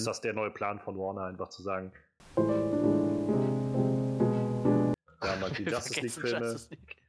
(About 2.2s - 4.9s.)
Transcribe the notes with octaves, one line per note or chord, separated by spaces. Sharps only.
A2 E3 G#3 C5
D5
D4
A2 E3 G#3 D4
C3 G#3
C3 G#3 C4
B2 G#3
B2 G#3 D4